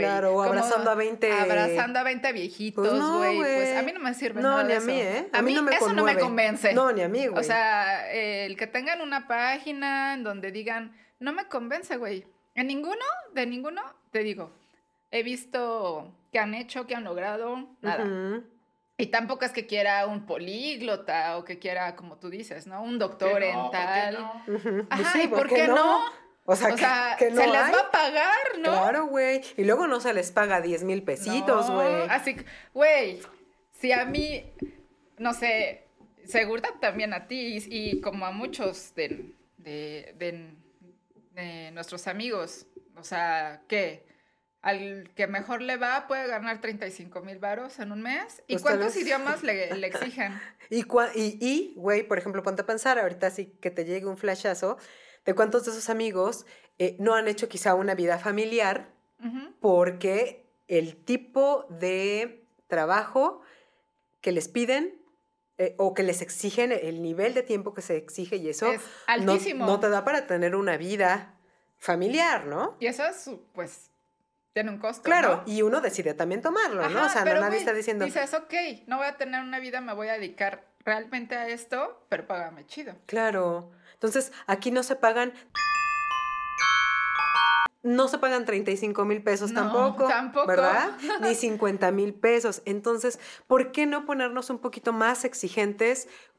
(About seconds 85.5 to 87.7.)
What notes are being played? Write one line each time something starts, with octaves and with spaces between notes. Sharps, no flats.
D6 A6 A#6 C7 D#7
E7
C6
C#6 E6 F#6 G#6 C#7 D7
A5 D6
A#5 C#6 F#6 G6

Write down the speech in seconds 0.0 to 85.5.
Claro, o abrazando a 20 Abrazando a 20 viejitos, Pues no, güey. pues a mí no me sirve No, nada ni de a mí, eso. ¿eh? A mí no me eso no me convence. No, ni a mí, güey. O sea, eh, el que tengan una página en donde digan, no me convence, güey. En ninguno, de ninguno, te digo, he visto qué han hecho, qué han logrado, nada. Y tampoco es que quiera un políglota o que quiera, como tú dices, ¿no? Un doctor ¿Por qué en no? ¿Por qué tal. no? Ajá, sí, ¿y por qué no? O sea, o sea, que, que no se les hay. va a pagar, ¿no? Claro, güey. Y luego no se les paga 10 mil pesitos, No, güey. Así que, güey, si a mí, no sé, seguro también a ti y, y como a muchos de, de, de- de nuestros amigos, o sea, ¿qué? Al que mejor le va puede ganar 35 mil varos en un mes. ¿Y Pues cuántos idiomas le, le exigen? Y, y, y, güey, por ejemplo, ponte a pensar, ahorita sí que te llegue un flashazo, de cuántos de esos amigos eh, no han hecho quizá una vida familiar porque el tipo de trabajo que les piden eh, o que les exigen, el nivel de tiempo que se exige y eso Es no-. No, te da para tener una vida familiar, ¿no? Y eso es, pues, tiene un costo. Claro, ¿no? y uno decide también tomarlo, ¿no? O sea, no, nadie está diciendo, Dices, ok, no voy a tener una vida, me voy a dedicar realmente a esto, pero págame chido. claro. Entonces, aquí no se pagan,